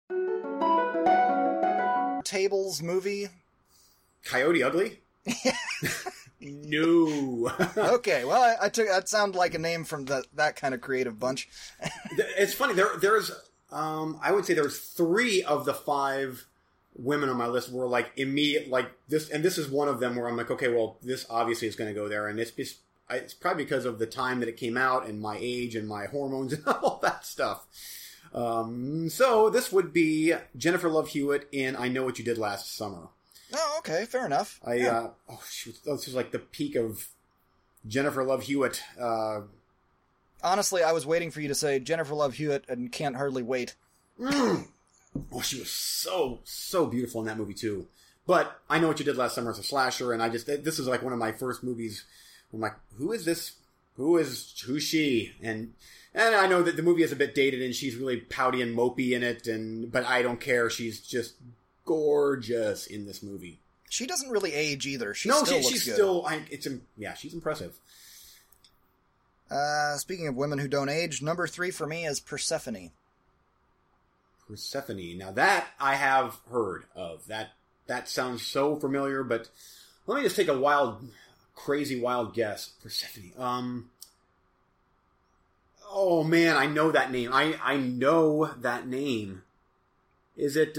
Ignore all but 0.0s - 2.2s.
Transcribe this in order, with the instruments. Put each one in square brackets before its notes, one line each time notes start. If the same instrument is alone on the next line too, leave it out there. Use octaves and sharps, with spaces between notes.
[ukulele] F#4
A4
C#4
E4 B5
B4
E4
F#5
B4
C#4
E4
G#4 F#5
B4
C#4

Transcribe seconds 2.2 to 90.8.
tables movie? Coyote Ugly. no. Okay, well, I, I took that sounded like a name from the, that kind of creative bunch. it's funny. There, there's, um, I would say there's three of the five women on my list were like immediate, like this, and this is one of them where I'm like, okay, well, this obviously is going to go there, and it's just, I- it's probably because of the time that it came out and my age and my hormones and all that stuff. Um, so this would be Jennifer Love Hewitt in I Know What You Did Last Summer. Oh, okay, fair enough. I, Yeah. uh, oh, she was, this was like the peak of Jennifer Love Hewitt, uh, Honestly, I was waiting for you to say Jennifer Love Hewitt and can't hardly wait. Oh, she was so so beautiful in that movie too. But I know what you did last summer as a slasher, and I just this is like one of my first movies. I'm like, who is this? Who is who's she? And and I know that the movie is a bit dated, and she's really pouty and mopey in it, and but I don't care. She's just gorgeous in this movie. She doesn't really age either. She no, still she, she's good. still. I, it's yeah, she's impressive. Uh, speaking of women who don't age, number three for me is Persephone. Persephone. Now that I have heard of. That that sounds so familiar, but let me just take a wild, crazy wild guess. Persephone. Um. Oh man, I know that name. I I know that name. Is it